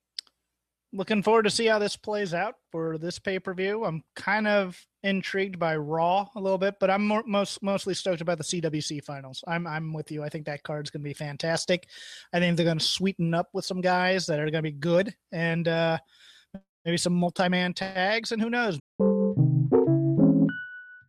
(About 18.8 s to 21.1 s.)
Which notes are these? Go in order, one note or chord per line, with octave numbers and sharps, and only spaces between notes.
G3 A4 C5
C3 D#3
C4 F#4 A4 A#4
C#3 E4
E3 G#3 C4 C#4
F#6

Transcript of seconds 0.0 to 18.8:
Looking forward to see how this plays out for this pay per view. I'm kind of intrigued by Raw a little bit, but I'm more, most mostly stoked about the CWC finals. I'm I'm with you. I think that card's going to be fantastic. I think they're going to sweeten up with some guys that are going to be good and uh, maybe some multi man tags. And who knows?